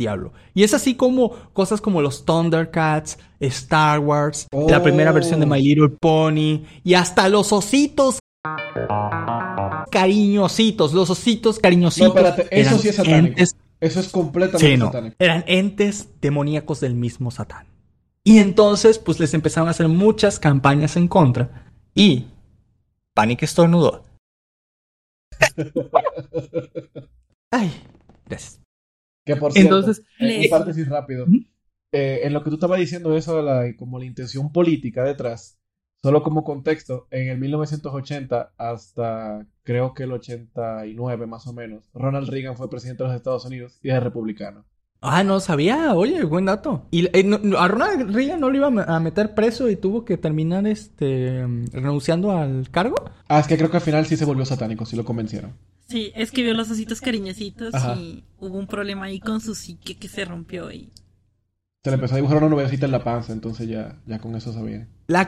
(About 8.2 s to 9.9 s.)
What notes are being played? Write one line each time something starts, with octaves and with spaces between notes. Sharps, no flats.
D#3
D5
A#1
G#2
E3
A#2
F#3
G2
D#3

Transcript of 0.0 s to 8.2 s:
diablo. Y es así como cosas como los Thundercats, Star Wars, la primera Oh. versión de My Little Pony, y hasta los ositos